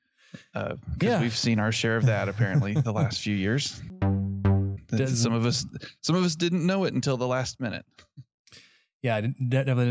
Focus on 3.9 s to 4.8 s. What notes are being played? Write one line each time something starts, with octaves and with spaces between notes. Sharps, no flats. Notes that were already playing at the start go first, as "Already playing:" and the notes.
Already playing: F#3
G2
G2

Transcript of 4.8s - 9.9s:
Doesn't- Some of us, some of us didn't know it until the last minute. Yeah, definitely.